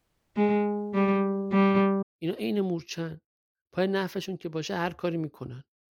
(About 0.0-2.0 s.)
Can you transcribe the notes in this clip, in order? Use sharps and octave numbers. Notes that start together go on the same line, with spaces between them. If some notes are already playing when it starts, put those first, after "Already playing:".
G#3
G3
G3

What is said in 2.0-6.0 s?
اینا عین مورچن. پای نفعشون که باشه هر کاری می‌کنن.